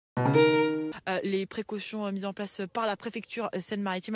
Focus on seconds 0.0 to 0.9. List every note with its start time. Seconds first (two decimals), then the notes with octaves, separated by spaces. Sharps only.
0.17 B2
0.25 C#3
0.34 D#3 A#4